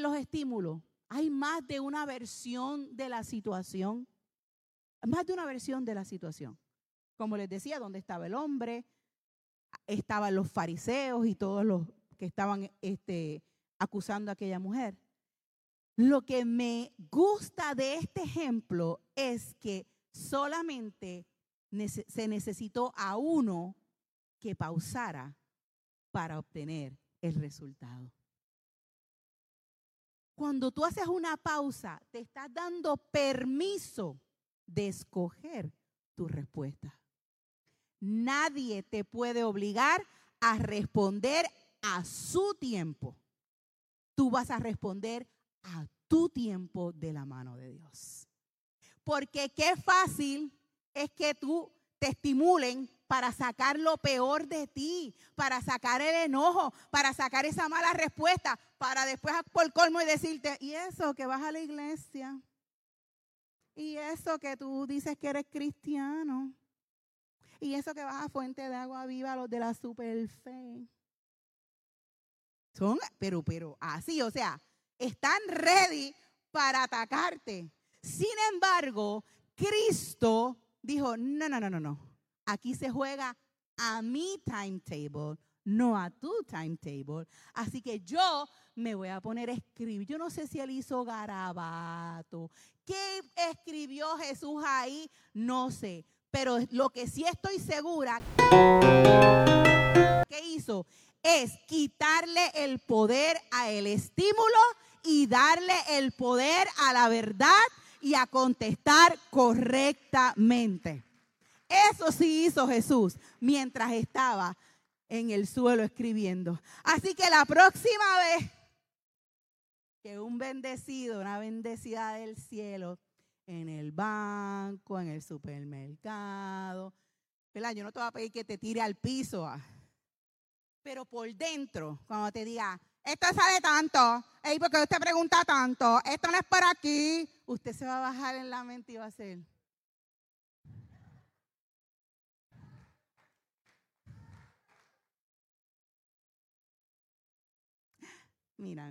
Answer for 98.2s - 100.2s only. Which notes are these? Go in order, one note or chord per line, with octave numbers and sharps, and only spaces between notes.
B4
F#3
C3
G#3
A5
D#4
E5
F4